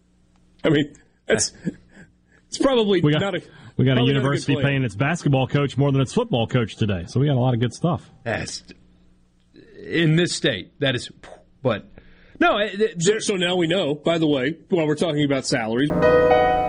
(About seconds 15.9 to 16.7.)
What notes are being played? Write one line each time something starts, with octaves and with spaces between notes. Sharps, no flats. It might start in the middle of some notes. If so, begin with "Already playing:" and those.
Already playing: F2 D3 F3 B3 D#4
B4 D#5
D#5 F#5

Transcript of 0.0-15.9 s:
I mean, that's it's probably got not a we got a probably not good university plan. paying its basketball coach more than its football coach today, so we got a lot of good stuff. that's in this state that is, but no. it- it- So, so now we know, by the way, while we're talking about salaries,